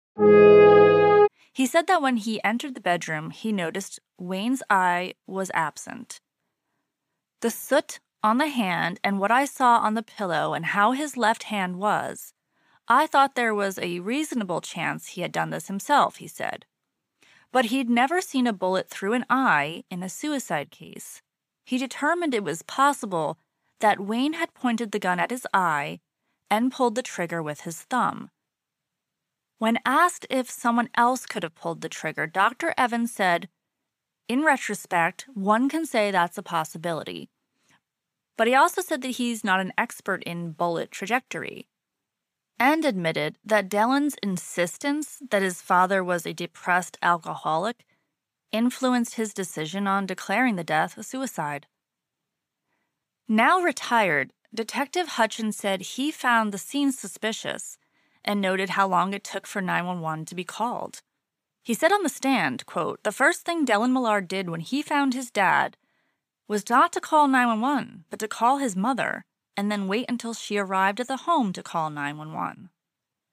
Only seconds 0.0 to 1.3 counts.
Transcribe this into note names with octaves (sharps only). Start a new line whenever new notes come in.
G#2 E3 G#3 G#4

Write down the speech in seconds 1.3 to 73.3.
he said that when he entered the bedroom, he noticed Wayne's eye was absent. The soot on the hand and what I saw on the pillow and how his left hand was I thought there was a reasonable chance he had done this himself, he said. But he'd never seen a bullet through an eye in a suicide case. He determined it was possible that Wayne had pointed the gun at his eye and pulled the trigger with his thumb. When asked if someone else could have pulled the trigger, Dr. Evans said, In retrospect, one can say that's a possibility. But he also said that he's not an expert in bullet trajectory and admitted that Dellen's insistence that his father was a depressed alcoholic influenced his decision on declaring the death a suicide. Now retired, Detective Hutchins said he found the scene suspicious and noted how long it took for 911 to be called. He said on the stand, quote, "The first thing Dellen Millard did when he found his dad was not to call 911, but to call his mother and then wait until she arrived at the home to call 911.